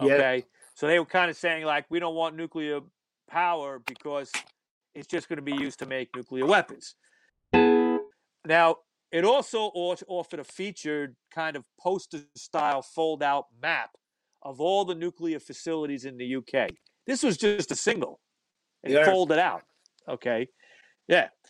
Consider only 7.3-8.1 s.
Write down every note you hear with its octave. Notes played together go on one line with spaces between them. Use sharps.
B3 E4 G#4 A5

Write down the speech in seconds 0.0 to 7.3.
Okay. So they were kind of saying, like, we don't want nuclear power because it's just going to be used to make nuclear weapons.